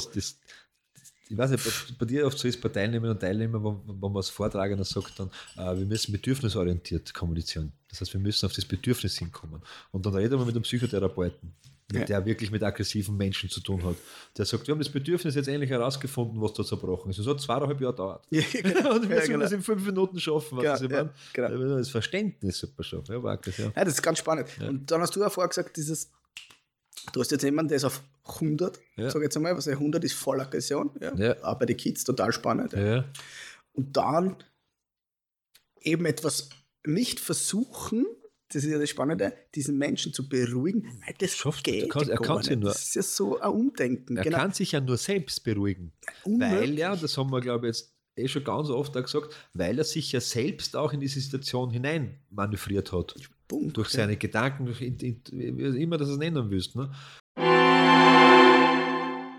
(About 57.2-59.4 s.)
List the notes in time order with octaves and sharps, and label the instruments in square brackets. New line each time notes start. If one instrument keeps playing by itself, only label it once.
[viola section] E3 C4 F#4 A5 C6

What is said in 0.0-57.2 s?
ist, das, ich weiß nicht, bei dir oft so ist, bei Teilnehmern und Teilnehmern, wo, wo man als Vortragender sagt dann, äh, wir müssen bedürfnisorientiert kommunizieren. Das heißt, wir müssen auf das Bedürfnis hinkommen. Und dann reden wir mit einem Psychotherapeuten, Ja. der wirklich mit aggressiven Menschen zu tun hat. Der sagt, wir haben das Bedürfnis jetzt endlich herausgefunden, was da zerbrochen ist. Es hat zweieinhalb Jahre gedauert. Ja, genau. und wir Ja, sollen genau. das in fünf Minuten schaffen. Ja, ja, genau. Das Verständnis super schaffen. Ja, Markus, ja. Ja, das ist ganz spannend. Und dann hast du ja vorher gesagt, dieses, du hast jetzt jemanden, der ist auf 100, Ja. sag ich jetzt einmal, was 100 ist voll Aggression. Ja. Ja. Bei den Kids total spannend. Ja. Und dann eben etwas nicht versuchen, das ist ja das Spannende, diesen Menschen zu beruhigen. Weil Das Schafft geht kannst- er ja nicht. nur- Das ist ja so ein Umdenken. Er genau. kann sich ja nur selbst beruhigen. Unmöglich. Weil ja, das haben wir, glaube ich, jetzt eh schon ganz oft auch gesagt, weil er sich ja selbst auch in diese Situation hinein manövriert hat. Punkt. Durch seine Gedanken, durch in, in, immer das es nennen willst. Ne?